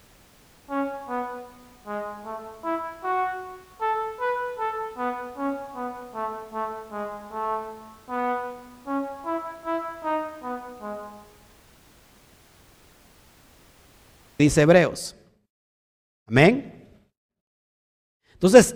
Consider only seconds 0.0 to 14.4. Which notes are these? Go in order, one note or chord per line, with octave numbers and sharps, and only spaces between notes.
C#4
B3
G#3
A3
E4
F#4
A4
B4
A4
B3
C#4
B3
A3
A3
G#3
A3
B3
C#4
E4
E4
D#4
B3
G#3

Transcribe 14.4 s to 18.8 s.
dice Hebreos. Amén. Entonces,